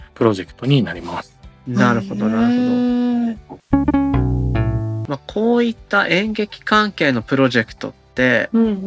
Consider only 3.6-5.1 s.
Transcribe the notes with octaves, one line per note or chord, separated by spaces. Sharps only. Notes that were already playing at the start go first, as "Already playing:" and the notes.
C#2 C#4
D4
C#4
B1
A2